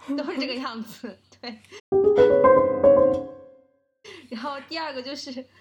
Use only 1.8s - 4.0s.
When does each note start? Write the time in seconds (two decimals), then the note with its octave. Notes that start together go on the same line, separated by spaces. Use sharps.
1.92 G4
2.04 G#4
2.18 B4
2.30 C#5
2.44 C5
2.57 C5
2.84 C#5
2.96 C5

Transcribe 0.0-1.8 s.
都是这个样子，对。